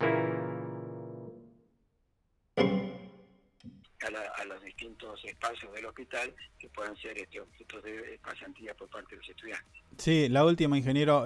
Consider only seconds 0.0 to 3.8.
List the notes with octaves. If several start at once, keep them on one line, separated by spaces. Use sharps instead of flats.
A#2 C#3 E3 A#3 E4
B1 C#3 G3 C4 C6 C#6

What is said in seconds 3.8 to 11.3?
a, la- a los distintos espacios del hospital que puedan ser este, objetos de pasantía por parte de los estudiantes. Sí, la última, ingeniero.